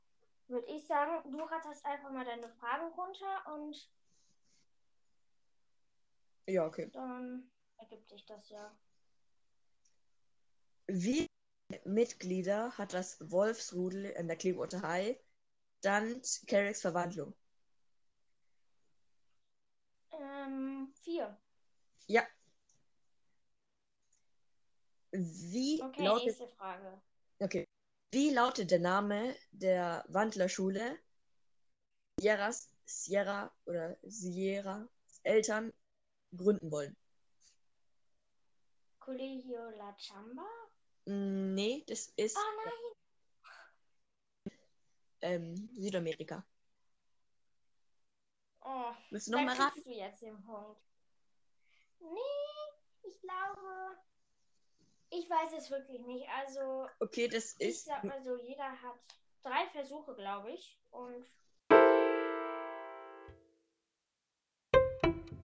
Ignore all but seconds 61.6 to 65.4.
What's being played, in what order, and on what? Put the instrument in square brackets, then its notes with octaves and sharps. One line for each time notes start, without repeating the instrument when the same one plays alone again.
[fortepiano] E4 G4 A4 A#4 C5
[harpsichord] C5
E4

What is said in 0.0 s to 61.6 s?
würde ich sagen, du ratterst einfach mal deine Fragen runter und Ja, okay. dann ergibt sich das ja. Wie viele Mitglieder hat das Wolfsrudel in der Clearwater High dank Carracks Verwandlung? Ähm, vier. Ja. Wie Okay, lautet nächste Frage. Okay. Wie lautet der Name der Wandlerschule? Sierras, Sierra oder Sierra Eltern gründen wollen? Colegio La Chamba? Mm, Nee, das ist Oh nein! ähm, Südamerika. Oh, Willst du noch dann mal kriegst raten? du jetzt den Punkt. Nee, ich glaube. Ich weiß es wirklich nicht. Also, Okay, das ich ist. sag mal so, jeder hat drei Versuche, glaube ich. Und